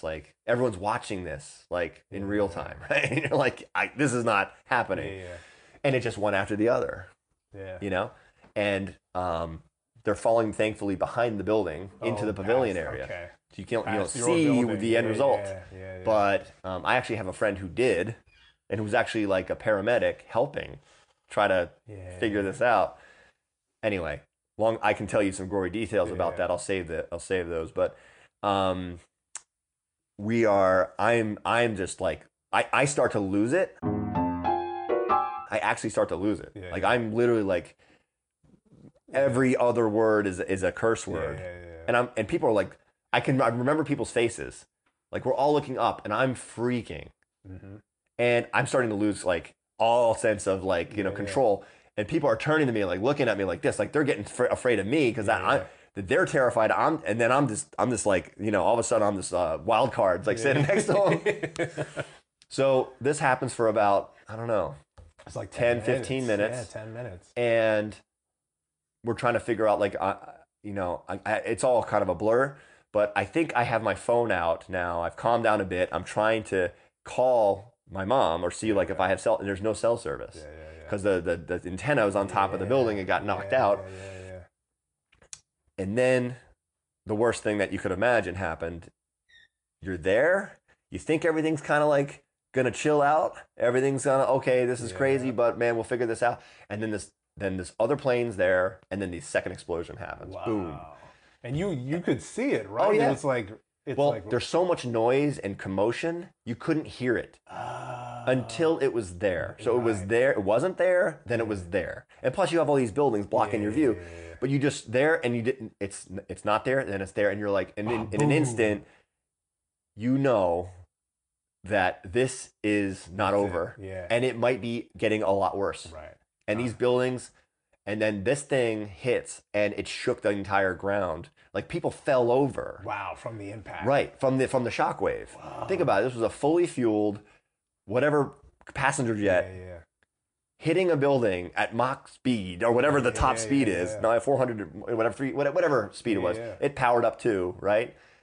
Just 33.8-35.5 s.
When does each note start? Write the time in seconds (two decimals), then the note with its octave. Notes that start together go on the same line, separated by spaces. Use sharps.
33.82 E2 G#2
34.15 F2 A5
34.44 F4 G5 G#5
34.89 F4 F#4 A#4 B4 D5
35.09 G5 G#5 C6 D6 E6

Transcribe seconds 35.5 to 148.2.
I actually start to lose it. Yeah, like yeah. I'm literally like every other word is is a curse word, yeah, yeah. and I'm and people are like I can I remember people's faces. Like we're all looking up, and I'm freaking Mhm. and I'm starting to lose like all sense of like you know Yeah, yeah. control. And people are turning to me like looking at me like this, like they're getting fr- afraid of me because Yeah, I, yeah. that they're terrified. I'm and then I'm just I'm just like you know all of a sudden I'm this uh, wild card like sitting next to them. So this happens for about I don't know, It's like 10, 15 minutes. Yeah, 10 minutes. and we're trying to figure out like uh, you know I, I, it's all kind of a blur. But I think I have my phone out now. I've calmed down a bit. I'm trying to call my mom or see like if I have cell. And there's no cell service Yeah, yeah, yeah. because the, the the antenna was on top of the building. It got knocked Yeah, out. Yeah, yeah, yeah. And then the worst thing that you could imagine happened. You're there. You think everything's kind of like gonna chill out. Everything's gonna okay. This is Yeah. crazy, but man, we'll figure this out. And then this, then this other plane's there, and then the second explosion happens. Wow. Boom. And you you could see it, right? Oh, yeah. It was like it's Well, like there's so much noise and commotion, you couldn't hear it ah. until it was there. So it was there. It wasn't there. Then it was there. And plus, you have all these buildings blocking your view. Yeah, yeah, yeah. But you just there, and you didn't. It's it's not there. Then it's there, and you're like, and in, ah, in an instant, you know that this is not That's it. over, Yeah. and it might be getting a lot worse. right. And these uh-huh. buildings, and then this thing hits, and it shook the entire ground. Like people fell over. Wow, from the impact. Right from the from the shockwave. Think about it. This was a fully fueled, whatever passenger jet yeah. hitting a building at Mach speed or whatever the top yeah, speed yeah, is. yeah. No, at 400, whatever whatever speed it was. yeah. It powered up too, right?